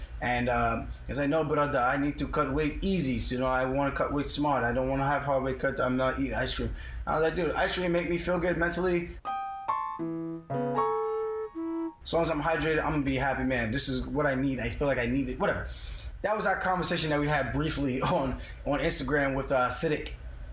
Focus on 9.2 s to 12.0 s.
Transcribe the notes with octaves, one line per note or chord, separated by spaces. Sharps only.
G5 D#6
A5 C6 C#6
E3
C#3 B3
A4 G#5 A#5 C#6
E4